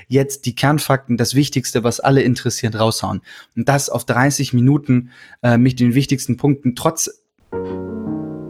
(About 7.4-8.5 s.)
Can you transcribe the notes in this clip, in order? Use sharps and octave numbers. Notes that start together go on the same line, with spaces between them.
F#2 A#4
F#2
A3
D#3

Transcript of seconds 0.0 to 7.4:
Jetzt die Kernfakten, das Wichtigste, was alle interessiert, raushauen. Und das auf 30 Minuten äh, mit den wichtigsten Punkten, trotz